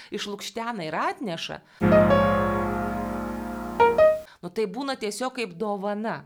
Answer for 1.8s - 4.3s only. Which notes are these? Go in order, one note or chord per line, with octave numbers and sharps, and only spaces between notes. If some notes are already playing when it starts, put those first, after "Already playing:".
Already playing: A#1 G#2 F3
D#5
C#5
A#4
D#5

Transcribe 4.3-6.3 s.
nu tai būna tiesiog kaip dovana.